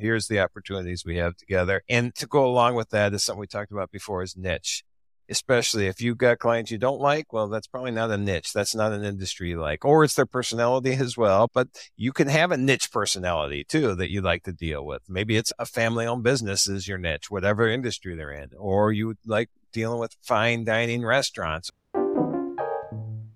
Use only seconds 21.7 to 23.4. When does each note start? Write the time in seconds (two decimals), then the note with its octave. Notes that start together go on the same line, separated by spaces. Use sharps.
21.95 B3 D4 F4 G4
22.15 D#3 F#3 B3 C4 D4 D#4
22.30 C#4 F4
22.58 A4 A#4 C#5 D#5 G5 G#5
22.92 A2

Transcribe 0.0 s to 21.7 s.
Here's the opportunities we have together. And to go along with that is something we talked about before is niche especially if you've got clients you don't like, well, that's probably not a niche. That's not an industry like, or it's their personality as well. But you can have a niche personality too that you like to deal with. Maybe it's a family owned business is your niche, whatever industry they're in, or you like dealing with fine dining restaurants.